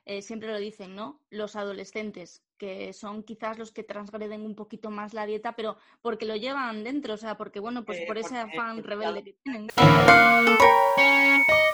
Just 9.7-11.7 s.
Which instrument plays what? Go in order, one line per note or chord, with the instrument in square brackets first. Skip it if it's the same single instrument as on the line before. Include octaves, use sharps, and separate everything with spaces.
[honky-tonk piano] A1 D2 F#5 [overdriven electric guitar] A#3 [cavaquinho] E5 [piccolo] B5
[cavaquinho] F5 [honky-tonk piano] C6 D6 F#6 [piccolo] C#7
[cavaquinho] A4
[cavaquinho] A#4 B5 [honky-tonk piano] C#5 G5
[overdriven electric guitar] C#4 [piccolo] C#7
[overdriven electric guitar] D#5 [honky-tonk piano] D6 A#6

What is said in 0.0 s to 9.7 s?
siempre lo dicen, ¿no? Los adolescentes, que son quizás los que transgreden un poquito más la dieta, pero porque lo llevan dentro, o sea, porque bueno, pues eh, por ese afán rebelde que tienen.